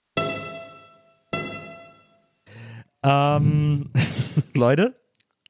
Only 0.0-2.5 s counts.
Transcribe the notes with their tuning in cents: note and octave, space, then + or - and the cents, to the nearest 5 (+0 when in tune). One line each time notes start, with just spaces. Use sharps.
E5 +20
E5 +35